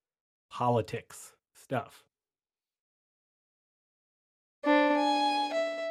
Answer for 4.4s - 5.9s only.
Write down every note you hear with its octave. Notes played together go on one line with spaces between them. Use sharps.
D4 C5
G#5
E5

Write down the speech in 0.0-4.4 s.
politics stuff?